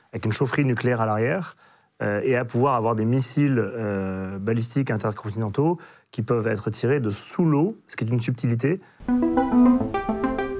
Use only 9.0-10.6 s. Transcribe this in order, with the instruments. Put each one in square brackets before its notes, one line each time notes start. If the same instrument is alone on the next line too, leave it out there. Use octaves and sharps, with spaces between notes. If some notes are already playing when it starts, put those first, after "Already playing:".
[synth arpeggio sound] B3
E4
[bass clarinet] C4 [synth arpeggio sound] B4
[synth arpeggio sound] A3 [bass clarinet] B3
[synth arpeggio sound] C4
A2
G4
A3
C4
G4